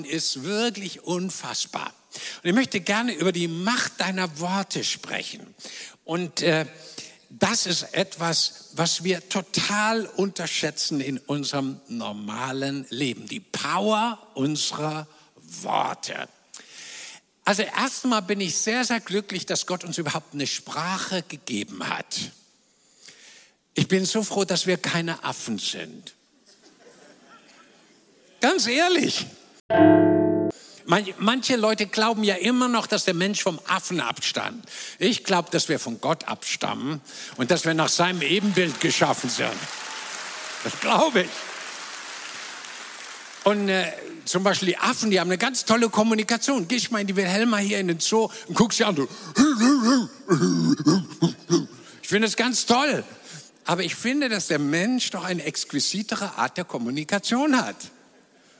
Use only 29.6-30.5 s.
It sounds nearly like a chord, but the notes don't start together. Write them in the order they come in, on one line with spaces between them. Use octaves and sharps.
A3 F3 G#2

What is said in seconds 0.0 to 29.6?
ist wirklich unfassbar. Und ich möchte gerne über die Macht deiner Worte sprechen. Und äh, das ist etwas, was wir total unterschätzen in unserem normalen Leben. Die Power unserer Worte. Also erstmal bin ich sehr, sehr glücklich, dass Gott uns überhaupt eine Sprache gegeben hat. Ich bin so froh, dass wir keine Affen sind. Ganz ehrlich.